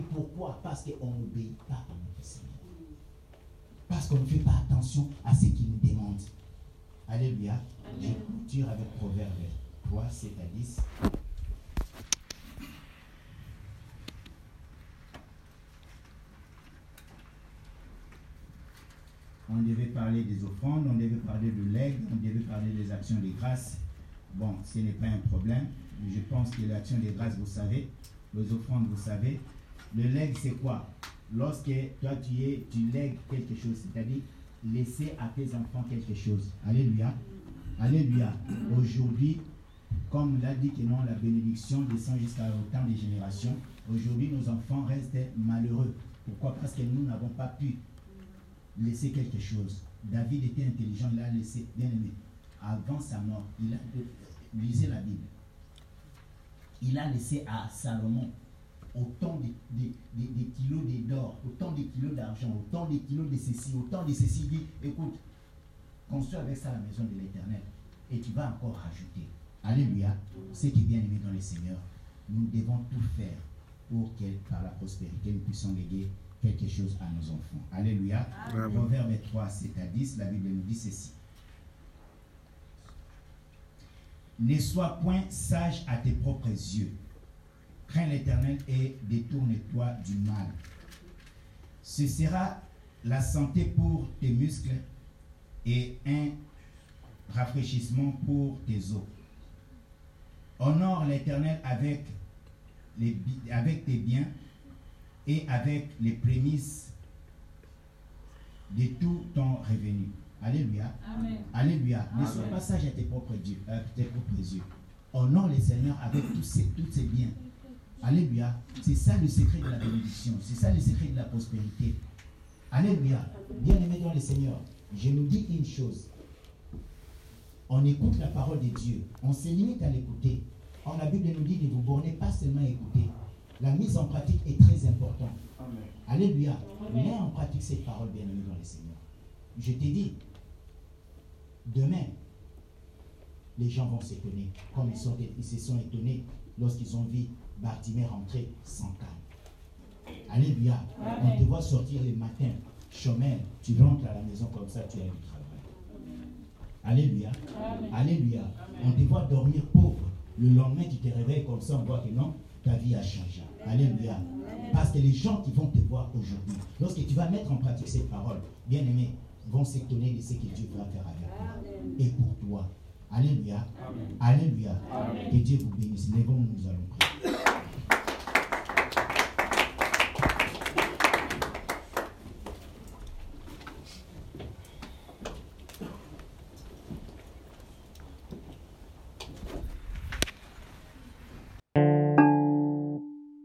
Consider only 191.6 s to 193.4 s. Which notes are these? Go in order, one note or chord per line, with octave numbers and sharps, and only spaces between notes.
D3 F3
D4 A5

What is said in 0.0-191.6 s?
Pourquoi? Parce qu'on n'obéit pas à Seigneur. Parce qu'on ne fait pas attention à ce qu'il nous demande. Alléluia. Je clôture avec Proverbe 3, 7 à 10. On devait parler des offrandes, on devait parler de l'aigle, on devait parler des actions de grâce. Bon, ce n'est pas un problème. Je pense que l'action de grâce, vous savez, les offrandes, vous savez. Le legs, c'est quoi? Lorsque toi, tu, es, tu lègues quelque chose, c'est-à-dire laisser à tes enfants quelque chose. Alléluia. Alléluia. Aujourd'hui, comme l'a dit que non, la bénédiction descend jusqu'à autant de générations. Aujourd'hui, nos enfants restent malheureux. Pourquoi? Parce que nous n'avons pas pu laisser quelque chose. David était intelligent, il a laissé, bien aimé, avant sa mort, il a lisez la Bible. Il a laissé à Salomon autant de, de- de- de kilos d'or, autant de kilos d'argent, autant de kilos de ceci, autant de ceci. Dit, écoute, construis avec ça la maison de l'éternel. Et tu vas encore rajouter. Alléluia. Ce qui est bien aimé dans le Seigneur, nous devons tout faire pour que par la prospérité, nous puissions léguer quelque chose à nos enfants. Alléluia. Proverbe 3, 7 à 10, la Bible nous dit ceci. Ne sois point sage à tes propres yeux. Crains l'Éternel et détourne-toi du mal. Ce sera la santé pour tes muscles et un rafraîchissement pour tes os. Honore l'Éternel avec, les avec tes biens et avec les prémices de tout ton revenu. Alléluia. Amen. Alléluia. Ne sois pas sage à tes propres, dieux, à tes propres yeux. Honore le Seigneur avec tous ses, tous ses biens. Alléluia. C'est ça le secret de la bénédiction. C'est ça le secret de la prospérité. Alléluia. Bien-aimé dans le Seigneur, je nous dis une chose. On écoute la parole de Dieu. On se limite à l'écouter. Or, la Bible nous dit de vous borner pas seulement à écouter. La mise en pratique est très importante. Amen. Alléluia. Mets en pratique cette parole, bien-aimé dans le Seigneur. Je t'ai dit, demain, les gens vont s'étonner, comme ils, sont- ils se sont étonnés lorsqu'ils ont vu Bartimée rentrer sans calme. Alléluia. On te voit sortir le matin, chômeur, tu rentres à la maison comme ça, tu as du travail. Alléluia. Alléluia. On te voit dormir pauvre. Le lendemain, tu te réveilles comme ça, on voit que non, ta vie a changé. Alléluia. Parce que les gens qui vont te voir aujourd'hui, lorsque tu vas mettre en pratique cette parole, bien aimé, vont s'étonner de ce que Dieu va faire avec toi et pour toi. Alléluia. Alléluia. Que Dieu vous bénisse. Levons-nous, nous allons prier.